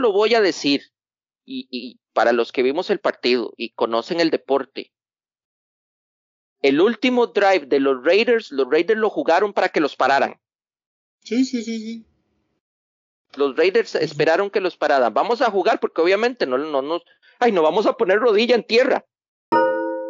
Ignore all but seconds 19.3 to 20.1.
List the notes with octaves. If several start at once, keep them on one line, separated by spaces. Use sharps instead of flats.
E4 A4 C5 A#5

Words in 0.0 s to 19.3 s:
lo voy a decir y, y para los que vimos el partido y conocen el deporte, el último drive de los Raiders, los Raiders lo jugaron para que los pararan. Sí, sí, sí, sí. Los Raiders esperaron que los pararan. Vamos a jugar porque obviamente no, no nos, ay, no vamos a poner rodilla en tierra.